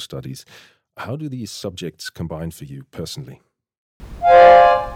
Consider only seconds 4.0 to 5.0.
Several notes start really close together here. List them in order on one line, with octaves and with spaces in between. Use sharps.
F5 G#5 C5 D5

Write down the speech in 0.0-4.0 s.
studies. How do these subjects combine for you personally?